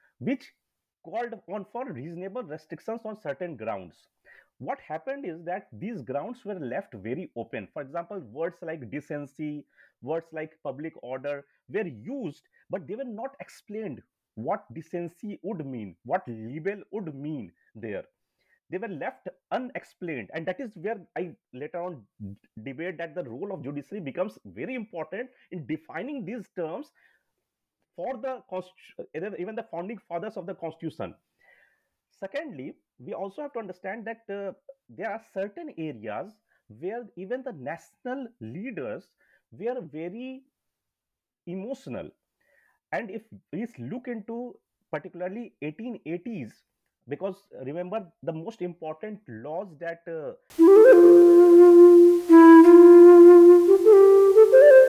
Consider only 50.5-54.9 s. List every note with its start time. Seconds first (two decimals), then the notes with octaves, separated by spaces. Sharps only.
50.59 E4
50.68 G4
50.76 A4
50.85 C5
50.93 F4
52.30 E4
52.64 F4
53.68 G4
53.85 A4
53.93 G4
54.35 A4
54.52 C5
54.62 D5
54.71 C5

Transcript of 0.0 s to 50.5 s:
which called on for reasonable restrictions on certain grounds. What happened is that these grounds were left very open. For example words like decency words like public order were used but they were not explained what decency would mean what libel would mean there. They were left unexplained and that is where i later on debate that the role of judiciary becomes very important in defining these terms for the even the founding fathers of the constitution. Secondly we also have to understand that uh, there are certain areas where even the national leaders were very emotional. And if we look into particularly 1880s because remember the most important laws that uh,